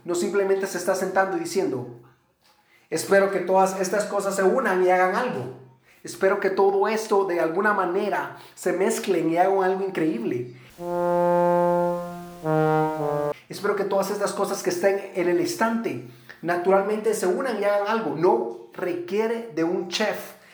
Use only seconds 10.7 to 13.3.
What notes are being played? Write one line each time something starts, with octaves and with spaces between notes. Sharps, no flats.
F3
D#3
D3